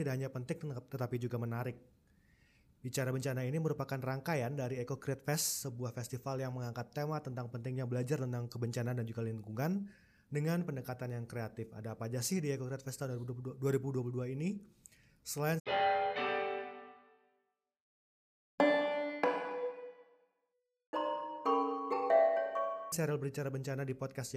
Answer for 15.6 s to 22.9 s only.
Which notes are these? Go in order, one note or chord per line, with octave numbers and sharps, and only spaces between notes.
G#4 B4 D5 E5 F5 G5
B3 G4 A4 D5 F#5
D4
B4
D#4 C5 D5 A#5 C6
C#4 A4 A#4 G5 B5 C#6
G4 G#4 B4 G5 A5
C#5 D5 E5 F5 G5
C#5
C#5 C#6